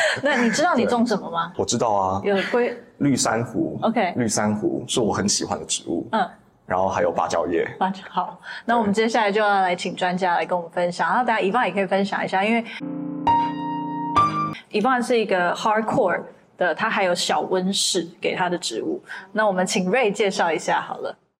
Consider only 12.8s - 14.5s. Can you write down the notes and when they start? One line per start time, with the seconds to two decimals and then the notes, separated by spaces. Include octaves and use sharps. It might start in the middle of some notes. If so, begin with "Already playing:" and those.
Already playing: D3 F3 C4
13.27 A#5
14.15 G#2 D#3 A#3 D#4 D6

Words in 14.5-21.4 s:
一半是一个 hardcore 的，它还有小温室给它的植物。那我们请 Ray 介绍一下好了。